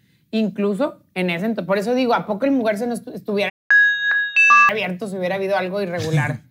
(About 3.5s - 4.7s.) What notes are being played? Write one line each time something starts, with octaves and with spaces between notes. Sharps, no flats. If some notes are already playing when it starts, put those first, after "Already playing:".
G#6
G#6
E7
D6